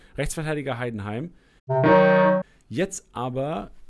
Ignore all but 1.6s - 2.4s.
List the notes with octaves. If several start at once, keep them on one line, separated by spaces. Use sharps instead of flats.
C3
D#3 F#3 D#4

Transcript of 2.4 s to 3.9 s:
Jetzt aber